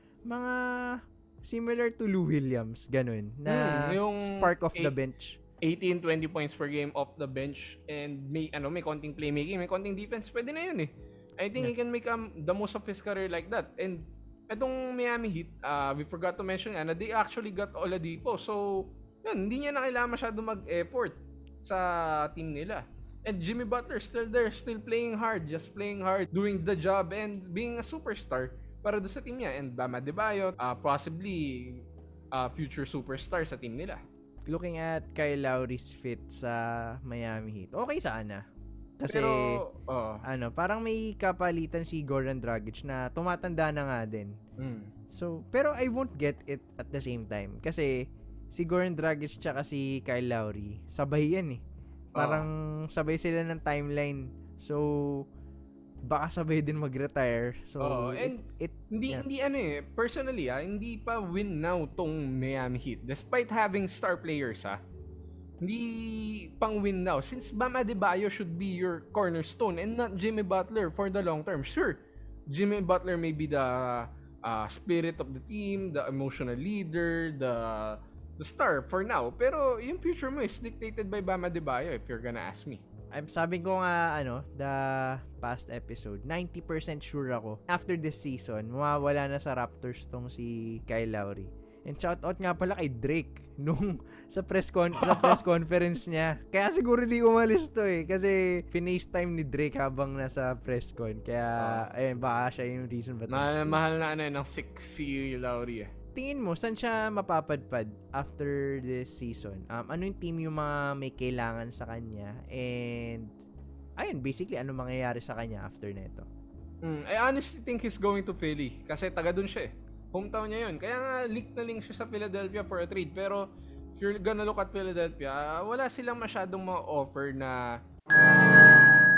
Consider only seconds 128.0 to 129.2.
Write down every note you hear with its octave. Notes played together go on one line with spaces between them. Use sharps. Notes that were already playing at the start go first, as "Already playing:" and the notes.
C3 D#3 F#3 A3 D4 G#6
G#6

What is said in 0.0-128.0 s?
mga similar to Lou Williams, ganun, na Mm, yung spark of the eight- bench. 18, 20 points per game off the bench and may ano may konting playmaking, may konting defense, pwede na yun eh. I think he can make um, the most of his career like that. And etong Miami Heat, uh, we forgot to mention nga na they actually got Oladipo. So, yun, hindi niya na kailangan masyado mag-effort sa team nila. And Jimmy Butler still there, still playing hard, just playing hard, doing the job and being a superstar para do sa team niya. And Bama Debayo, uh, possibly uh, future superstar sa team nila. Looking at Kyle Lowry's fit sa Miami Heat, okay sana. Kasi, Pero, oh, ano, parang may kapalitan si Goran Dragic na tumatanda na nga din. mm. So, pero I won't get it at the same time. Kasi, si Goran Dragic tsaka si Kyle Lowry, sabay yan eh. Parang sabay sila ng timeline. So, baka sabay din mag-retire. So, Oo, and it, it Hindi, yeah. hindi ano eh, personally ah, hindi pa win now tong Miami Heat. Despite having star players ah, hindi pang win now. Since Bam Adebayo should be your cornerstone and not Jimmy Butler for the long term. Sure, Jimmy Butler may be the uh, spirit of the team, the emotional leader, the the star for now. Pero yung future mo is dictated by Bam Adebayo if you're gonna ask me. I'm sabi ko nga ano, the past episode, 90% sure ako after this season, mawawala na sa Raptors tong si Kyle Lowry. And shout out nga pala kay Drake nung sa press con sa press conference niya. Kaya siguro di umalis to eh kasi FaceTime ni Drake habang nasa press con. Kaya ayun baka siya yung reason ba't Ma- mahal na ano eh, ng 6 si Lowry eh. Tingin mo saan siya mapapadpad after this season? Um, ano yung team yung mga may kailangan sa kanya? And ayun, basically ano mangyayari sa kanya after neto? Mm, I honestly think he's going to Philly kasi taga dun siya eh. Hometown niya yun. Kaya nga leak na link siya sa Philadelphia for a trade. Pero if you're gonna look at Philadelphia, wala silang masyadong ma-offer na